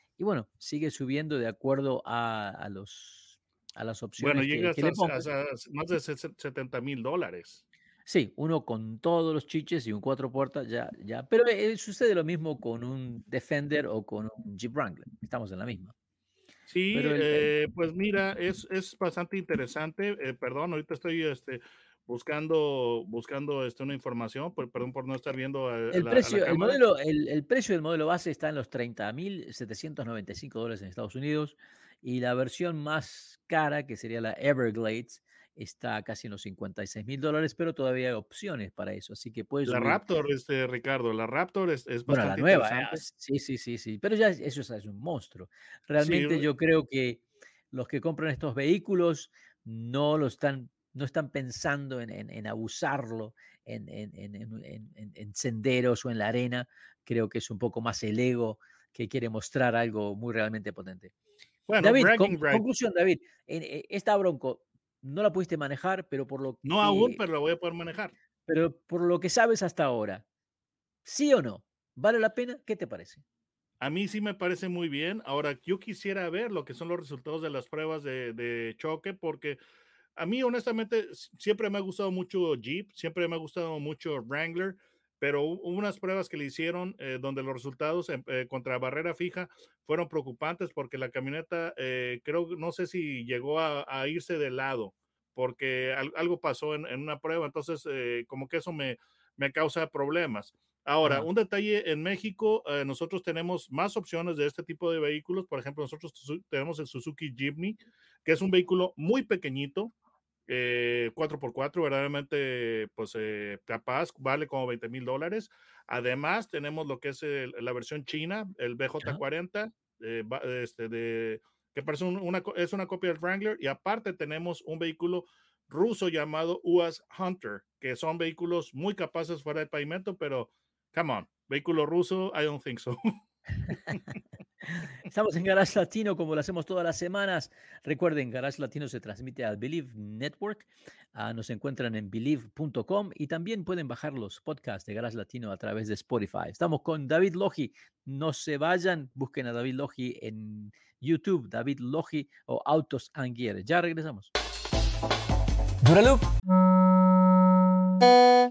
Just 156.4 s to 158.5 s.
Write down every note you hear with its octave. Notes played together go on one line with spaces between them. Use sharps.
F#3
B3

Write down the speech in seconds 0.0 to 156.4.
y bueno, sigue subiendo de acuerdo a, los, a las opciones. Bueno, llega hasta, más de 70 mil dólares. Sí, uno con todos los chiches y un cuatro puertas, ya, ya. Pero eh, sucede lo mismo con un Defender o con un Jeep Wrangler. Estamos en la misma. Sí, eh, pues mira, es, es bastante interesante. perdón, ahorita estoy este, buscando, buscando este, una información, perdón por no estar viendo. el, precio, el, modelo, el, precio del modelo base está en los 30.795 dólares en Estados Unidos y la versión más cara, que sería la Everglades, está casi en los 56 mil dólares, pero todavía hay opciones para eso, así que puedes... La Raptor, este, Ricardo, la Raptor es, es bueno, la nueva, sí, sí, sí, sí, pero ya eso es, un monstruo. Realmente yo creo que los que compran estos vehículos no lo están no están pensando en, abusarlo en, senderos o en la arena. Creo que es un poco más el ego que quiere mostrar algo muy realmente potente. Bueno, David, conclusión, David, eh, esta Bronco no la pudiste manejar, pero por lo No aún, pero la voy a poder manejar. Pero por lo que sabes hasta ahora, ¿sí o no? ¿Vale la pena? ¿Qué te parece? A mí sí me parece muy bien. Ahora, yo quisiera ver lo que son los resultados de las pruebas de, de choque, porque a mí honestamente siempre me ha gustado mucho Jeep, siempre me ha gustado mucho Wrangler, pero hubo unas pruebas que le hicieron eh, donde los resultados eh, contra barrera fija fueron preocupantes porque la camioneta, eh, creo, no sé si llegó a, irse de lado, porque algo pasó en, una prueba, entonces como que eso me, me causa problemas. Ahora, un detalle, en México nosotros tenemos más opciones de este tipo de vehículos, por ejemplo, nosotros tenemos el Suzuki Jimny, que es un vehículo muy pequeñito, 4x4, eh, verdaderamente, pues eh, capaz, vale como 20 mil dólares. Además, tenemos lo que es la versión china, el BJ40, eh, este, de, que parece una, es una copia del Wrangler, y aparte tenemos un vehículo ruso llamado UAS Hunter, que son vehículos muy capaces fuera del pavimento, pero, come on, vehículo ruso, I don't think so. Estamos en Garage Latino como lo hacemos todas las semanas. Recuerden, Garage Latino se transmite a Believe Network. Ah, nos encuentran en believe.com y también pueden bajar los podcasts de Garage Latino a través de Spotify. Estamos con David Logi. No se vayan, busquen a David Logi en YouTube, David Logi o Autos Gear. Ya regresamos. Duraloop